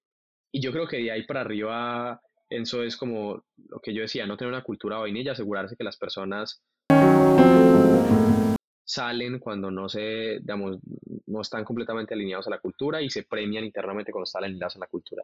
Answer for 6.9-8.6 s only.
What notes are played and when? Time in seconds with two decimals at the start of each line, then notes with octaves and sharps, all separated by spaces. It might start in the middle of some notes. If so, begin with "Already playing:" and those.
Already playing: D#3 C#4
7.02 F#3
7.20 F#3
7.38 F3 C4
7.56 A3
7.74 G#2
7.93 A#3
8.11 A2
8.29 A2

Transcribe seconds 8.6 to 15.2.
salen cuando no se, digamos, no están completamente alineados a la cultura y se premian internamente cuando están alineados a la cultura.